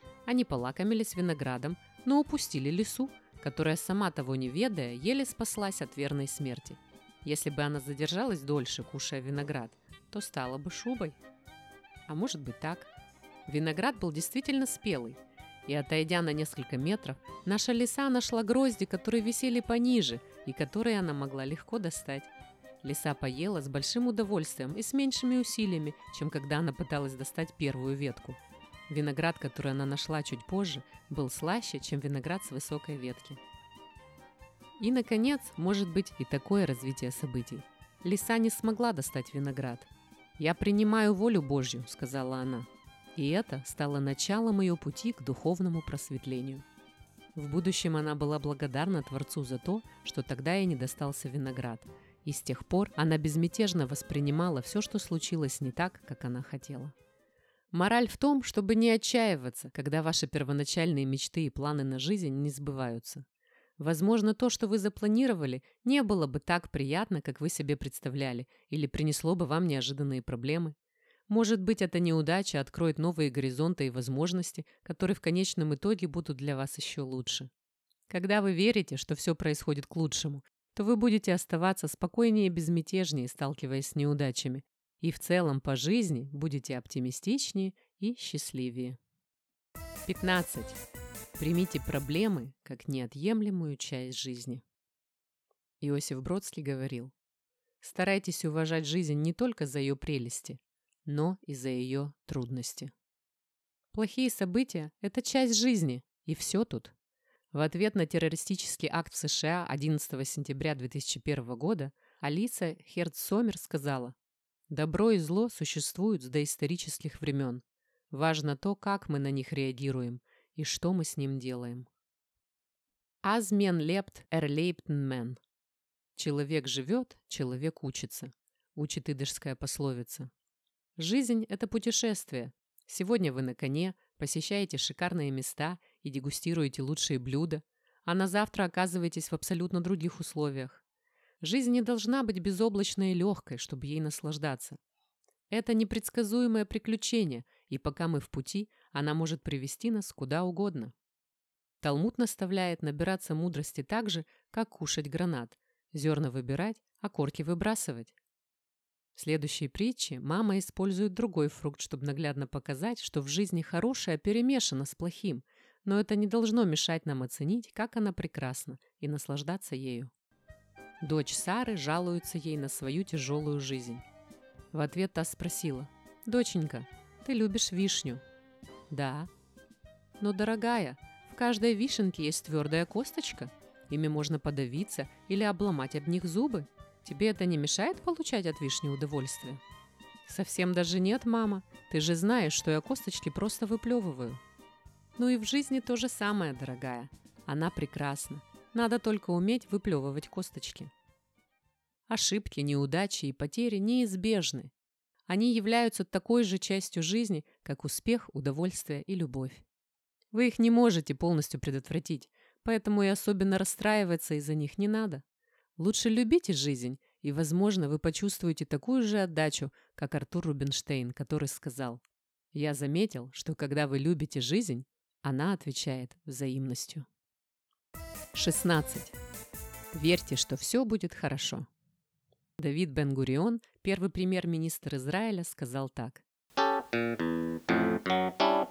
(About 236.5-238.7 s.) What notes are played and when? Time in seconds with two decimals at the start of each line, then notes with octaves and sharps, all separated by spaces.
236.57 C#4 G4 A4
236.93 A#2
237.20 E2
237.69 A1 F2 A2
238.06 F#2 F#3
238.40 G3 C#4 D4 E4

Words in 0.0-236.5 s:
Они полакомились виноградом, но упустили лису, которая, сама того не ведая, еле спаслась от верной смерти. Если бы она задержалась дольше, кушая виноград, то стала бы шубой. А может быть так. Виноград был действительно спелый– и отойдя на несколько метров, наша лиса нашла грозди, которые висели пониже и которые она могла легко достать. Лиса поела с большим удовольствием и с меньшими усилиями, чем когда она пыталась достать первую ветку. Виноград, который она нашла чуть позже, был слаще, чем виноград с высокой ветки. И, наконец, может быть и такое развитие событий. Лиса не смогла достать виноград. «Я принимаю волю Божью»,— сказала она. И это стало началом ее пути к духовному просветлению. В будущем она была благодарна Творцу за то, что тогда ей не достался виноград, и с тех пор она безмятежно воспринимала все, что случилось не так, как она хотела. Мораль в том, чтобы не отчаиваться, когда ваши первоначальные мечты и планы на жизнь не сбываются. Возможно, то, что вы запланировали, не было бы так приятно, как вы себе представляли, или принесло бы вам неожиданные проблемы. Может быть, эта неудача откроет новые горизонты и возможности, которые в конечном итоге будут для вас еще лучше. Когда вы верите, что все происходит к лучшему, то вы будете оставаться спокойнее и безмятежнее, сталкиваясь с неудачами, и в целом по жизни будете оптимистичнее и счастливее. 15. Примите проблемы как неотъемлемую часть жизни. Иосиф Бродский говорил, «Старайтесь уважать жизнь не только за ее прелести, но и за ее трудности. Плохие события– это часть жизни, и все тут. В ответ на террористический акт в США 11 сентября 2001 года Алиса Херц-Сомер сказала, «Добро и зло существуют с доисторических времен. Важно то, как мы на них реагируем и что мы с ним делаем». Азмен лепт эрлейптен мен. Человек живет, человек учится, учит идышская пословица. Жизнь– это путешествие. Сегодня вы на коне, посещаете шикарные места и дегустируете лучшие блюда, а на завтра оказываетесь в абсолютно других условиях. Жизнь не должна быть безоблачной и легкой, чтобы ей наслаждаться. Это непредсказуемое приключение, и пока мы в пути, она может привести нас куда угодно. Талмуд наставляет набираться мудрости так же, как кушать гранат, зерна выбирать, а корки выбрасывать. В следующей притче мама использует другой фрукт, чтобы наглядно показать, что в жизни хорошее перемешано с плохим. но это не должно мешать нам оценить, как она прекрасна, и наслаждаться ею. Дочь Сары жалуется ей на свою тяжелую жизнь. В ответ та спросила, «Доченька, ты любишь вишню?» «Да». «Но, дорогая, в каждой вишенке есть твердая косточка. Ими можно подавиться или обломать об них зубы. Тебе это не мешает получать от вишни удовольствие?» «Совсем даже нет, мама. Ты же знаешь, что я косточки просто выплевываю». «Ну и в жизни то же самое, дорогая. Она прекрасна. Надо только уметь выплевывать косточки». Ошибки, неудачи и потери неизбежны. Они являются такой же частью жизни, как успех, удовольствие и любовь. Вы их не можете полностью предотвратить, поэтому и особенно расстраиваться из-за них не надо. Лучше любите жизнь, и, возможно, вы почувствуете такую же отдачу, как Артур Рубинштейн, который сказал «Я заметил, что когда вы любите жизнь, она отвечает взаимностью». 16. Верьте, что все будет хорошо. Давид Бен-Гурион, первый премьер-министр Израиля, сказал так.